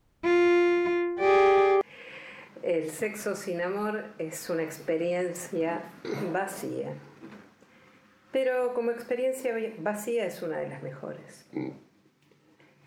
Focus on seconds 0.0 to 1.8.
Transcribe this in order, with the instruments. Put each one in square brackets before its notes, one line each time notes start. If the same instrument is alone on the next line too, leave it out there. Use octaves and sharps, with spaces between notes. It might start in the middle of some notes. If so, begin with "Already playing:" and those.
[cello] F4
[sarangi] G4 [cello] G#4 D5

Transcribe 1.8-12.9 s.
El sexo sin amor es una experiencia vacía. Pero como experiencia vacía es una de las mejores. Mm.